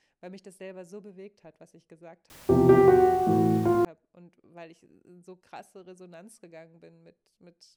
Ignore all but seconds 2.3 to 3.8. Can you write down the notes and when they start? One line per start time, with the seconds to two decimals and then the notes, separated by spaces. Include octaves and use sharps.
2.49 E2 C3 F3 G4
2.69 G4
2.88 F#4
3.27 A2 E3
3.65 F4